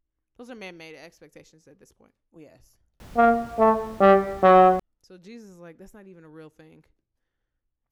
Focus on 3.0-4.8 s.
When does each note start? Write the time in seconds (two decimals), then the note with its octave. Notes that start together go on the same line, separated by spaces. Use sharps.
3.17 A#3
3.59 A3
4.01 G3
4.43 F#3